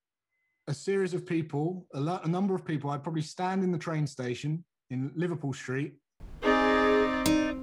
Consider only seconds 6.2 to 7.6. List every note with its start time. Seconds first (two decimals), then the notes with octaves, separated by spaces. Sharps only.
6.43 C4 D#4 G#4 D5
7.26 D#4 D5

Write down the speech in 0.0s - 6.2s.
a series of people, a, a number of people. I'd probably stand in the train station in Liverpool Street